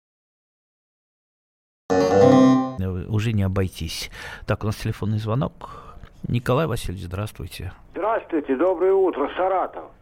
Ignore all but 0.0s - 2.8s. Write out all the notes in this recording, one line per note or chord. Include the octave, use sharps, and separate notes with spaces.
F#2
F#3
G2
C3
C3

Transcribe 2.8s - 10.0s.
уже не обойтись. Так, у нас телефонный звонок. Николай Васильевич, здравствуйте. Здравствуйте, доброе утро, Саратов.